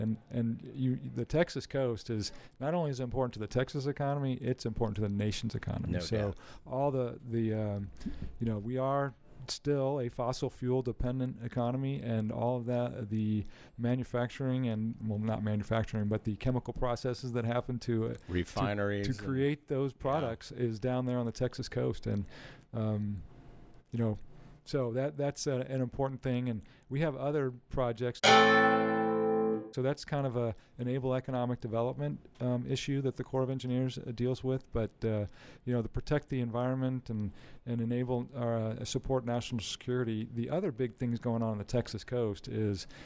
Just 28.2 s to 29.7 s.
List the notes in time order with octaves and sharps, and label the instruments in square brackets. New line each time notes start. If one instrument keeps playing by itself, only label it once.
[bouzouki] A2 E3 C4 A4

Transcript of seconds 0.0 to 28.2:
And and you, the Texas coast is not only is important to the Texas economy, it's important to the nation's economy. No so doubt. all the the um, you know we are still a fossil fuel dependent economy and all of that the manufacturing and well not manufacturing but the chemical processes that happen to uh, refineries to, to create those products yeah. is down there on the Texas coast and um, you know so that that's a, an important thing, and we have other projects.